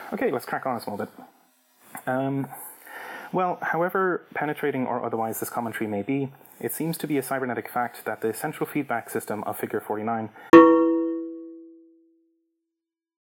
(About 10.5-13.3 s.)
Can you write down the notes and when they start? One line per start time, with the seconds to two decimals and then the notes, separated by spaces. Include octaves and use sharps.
10.53 E4 B4 C#6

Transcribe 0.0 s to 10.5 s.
okay, let's crack on a small bit. Um, well, however penetrating or otherwise this commentary may be, it seems to be a cybernetic fact that the central feedback system of Figure 49